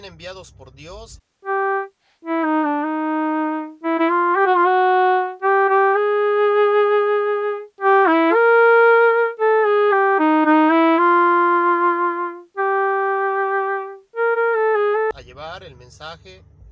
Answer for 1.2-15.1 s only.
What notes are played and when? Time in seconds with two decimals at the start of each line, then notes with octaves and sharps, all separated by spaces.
1.45 G4
2.25 E4
2.45 D#4
2.64 D4
2.84 D#4
3.83 E4
3.99 E4
4.10 F4
4.36 G4
4.46 F#4
4.56 F4
4.66 F#4
5.42 G4
5.69 G4
5.95 G#4
7.81 G4
8.08 E4
8.34 A#4
9.40 A4
9.66 G#4
9.92 G4
10.19 D#4
10.45 D#4
10.71 E4
10.98 F4
12.57 G4
14.16 A#4
14.36 A#4
14.55 A4
14.75 G#4
14.95 A4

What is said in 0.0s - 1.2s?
enviados por Dios